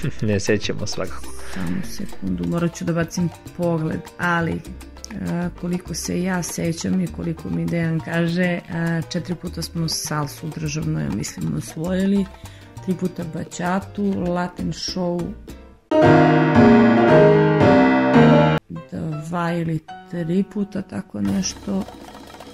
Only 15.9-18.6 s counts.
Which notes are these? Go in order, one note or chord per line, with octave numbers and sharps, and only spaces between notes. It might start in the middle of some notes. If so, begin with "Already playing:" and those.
D#4
C2 C3 D#3 F4
C2 A#2 G#3
F4
F2 D#3 G#3 D#4
C2 C3 G3 D4
D#2 D#3 A#3 C4
D4